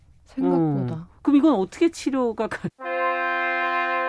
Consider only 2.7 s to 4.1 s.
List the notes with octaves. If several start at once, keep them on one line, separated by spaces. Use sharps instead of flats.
C4 F4 C5
C5